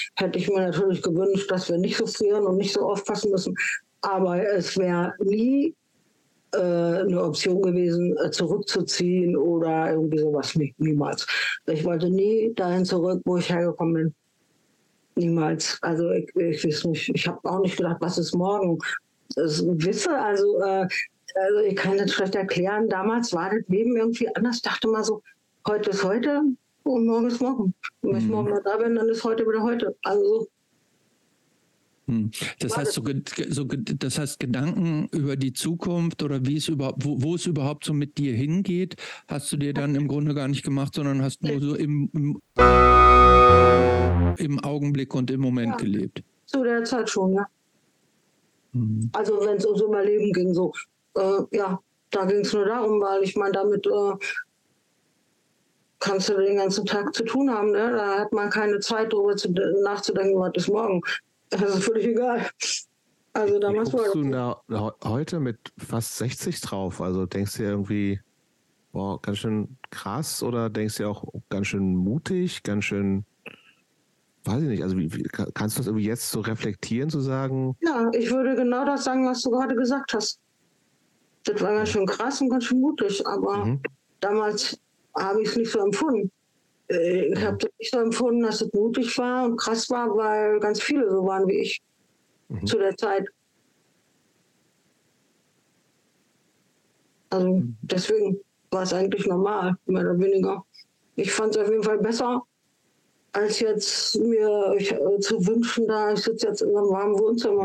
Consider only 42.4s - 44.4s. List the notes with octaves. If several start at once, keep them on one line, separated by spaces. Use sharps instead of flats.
B1 B2 B4 C#6 D#6 E6
F2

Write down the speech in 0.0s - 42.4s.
hätte ich mir natürlich gewünscht, dass wir nicht so frieren und nicht so aufpassen müssen. Aber es wäre nie äh, eine Option gewesen, äh, zurückzuziehen oder irgendwie sowas. Nie, niemals. Ich wollte nie dahin zurück, wo ich hergekommen bin. Niemals. Also ich, ich weiß nicht, ich habe auch nicht gedacht, was ist morgen. Das wisse, also, äh, also ich kann das schlecht erklären. Damals war das Leben irgendwie anders. Ich dachte mal so, heute ist heute und morgen ist morgen. Und wenn ich mhm. morgen mal da bin, dann ist heute wieder heute. Also hm. das heißt, so, so, das heißt, Gedanken über die Zukunft oder wie es überhaupt, wo, wo, es überhaupt so mit dir hingeht, hast du dir dann im Grunde gar nicht gemacht, sondern hast nur so im, im,